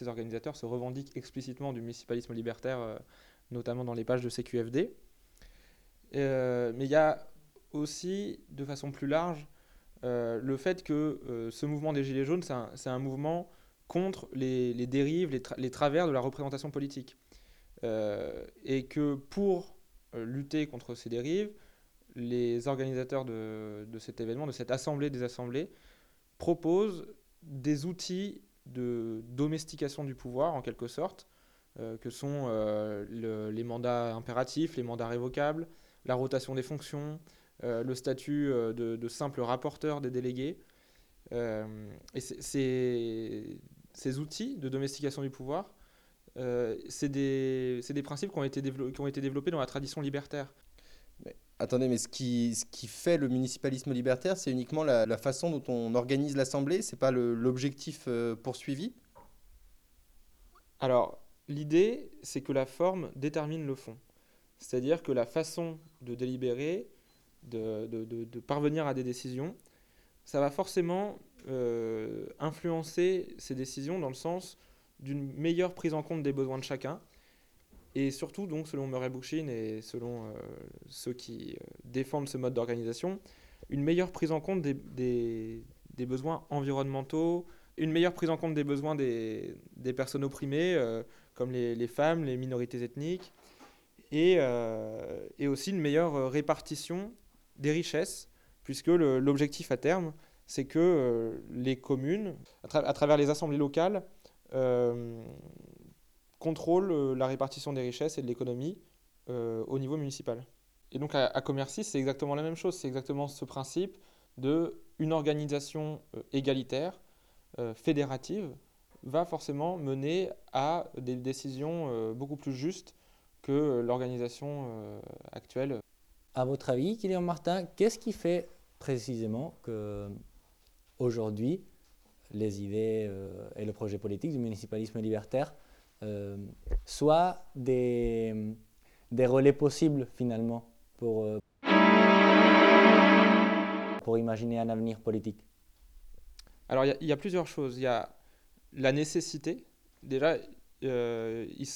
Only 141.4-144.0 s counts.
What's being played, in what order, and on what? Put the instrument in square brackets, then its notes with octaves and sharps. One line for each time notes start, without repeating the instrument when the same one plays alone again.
[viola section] G3 A3 C#4 D#4 E4